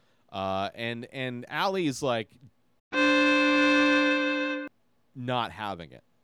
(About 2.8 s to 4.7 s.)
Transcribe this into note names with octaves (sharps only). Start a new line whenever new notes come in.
D4 C5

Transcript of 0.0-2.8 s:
uh, and and Allie's like